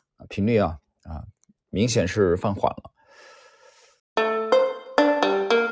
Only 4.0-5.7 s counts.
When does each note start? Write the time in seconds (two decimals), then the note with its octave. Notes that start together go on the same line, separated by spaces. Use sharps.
4.17 A3
4.52 C5
4.98 D4
5.23 G3
5.50 A#3